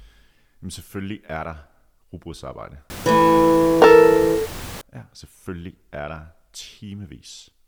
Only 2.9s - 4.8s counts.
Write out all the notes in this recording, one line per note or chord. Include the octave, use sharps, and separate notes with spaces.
E3 A3
A4 A#4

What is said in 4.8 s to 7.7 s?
Ja. Selvfølgelig er der timevis